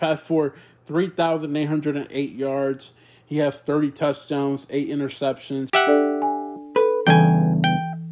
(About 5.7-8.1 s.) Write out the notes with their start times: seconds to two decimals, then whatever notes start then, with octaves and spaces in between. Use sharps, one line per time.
5.73 G4 E5 F#5
5.87 D4 A4 D5
6.22 G#5
6.76 A4 B4
7.07 E2 G2 C#3 E3 A4 G5 G#5 G6
7.64 G5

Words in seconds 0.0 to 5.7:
passed for 3,808 yards. He has 30 touchdowns, 8 interceptions.